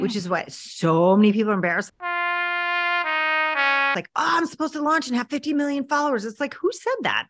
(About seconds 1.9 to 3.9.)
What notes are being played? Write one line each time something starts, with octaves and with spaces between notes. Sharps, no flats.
F4
D#4
C#4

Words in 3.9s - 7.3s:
Like, oh, I'm supposed to launch and have 50 million followers. It's like, who said that?